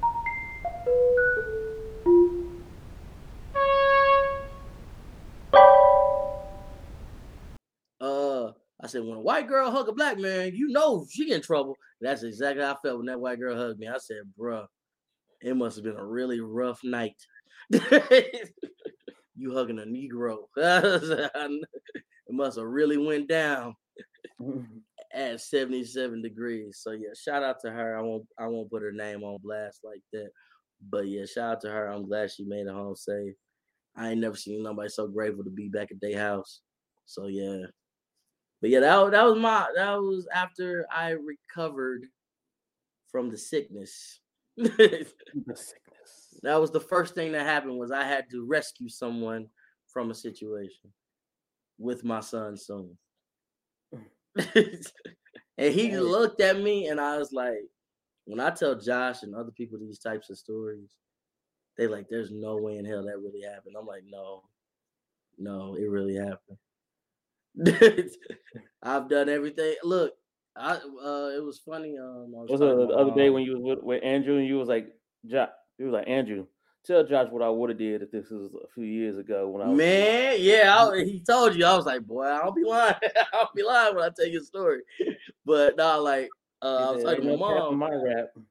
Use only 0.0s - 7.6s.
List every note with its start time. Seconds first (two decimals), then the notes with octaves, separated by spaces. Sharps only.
0.03 A#5
0.26 C7
0.65 F5
0.86 B4
1.17 F#6
1.37 A4
2.06 F4
3.56 C#5
5.54 C#5 D5 G5 B5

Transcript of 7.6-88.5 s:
Uh, I said, when a white girl hug a black man, you know she get in trouble. That's exactly how I felt when that white girl hugged me. I said, bruh, it must have been a really rough night. you hugging a Negro. it must have really went down at 77 degrees. So yeah, shout out to her. I won't I won't put her name on blast like that. But yeah, shout out to her. I'm glad she made it home safe. I ain't never seen nobody so grateful to be back at their house. So yeah, but yeah, that, that was my that was after I recovered from the sickness. That was the first thing that happened was I had to rescue someone from a situation with my son. and he looked at me and I was like, when I tell Josh and other people these types of stories, they like, there's no way in hell that really happened. I'm like, no, no, it really happened. I've done everything. Look, I uh it was funny. Um was, was the other day when you was with, with Andrew and you was like Josh you was like Andrew, tell Josh what I would have did if this was a few years ago when I was Man, yeah, I, he told you. I was like, boy, I'll be lying. I'll be lying when I tell you a story. But nah, like uh, I was talking to my mom. My rap.